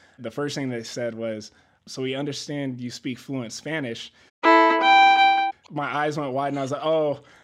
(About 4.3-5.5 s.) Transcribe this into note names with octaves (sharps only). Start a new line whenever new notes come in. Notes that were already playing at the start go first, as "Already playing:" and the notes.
E4 A4
G5
G5